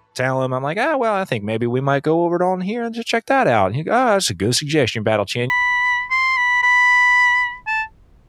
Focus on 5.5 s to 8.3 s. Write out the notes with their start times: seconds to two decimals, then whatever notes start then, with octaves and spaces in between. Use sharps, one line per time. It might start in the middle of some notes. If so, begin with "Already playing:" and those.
Already playing: B5
6.11 C6
6.37 B5
6.63 B5
7.67 A5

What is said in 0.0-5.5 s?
tell him, I'm like, ah, well, I think maybe we might go over it on here and just check that out. And he go, oh, that's a good suggestion, Battle Chin.